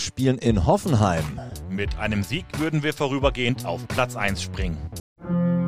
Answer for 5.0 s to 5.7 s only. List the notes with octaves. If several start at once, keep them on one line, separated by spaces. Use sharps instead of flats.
F2 C3 F3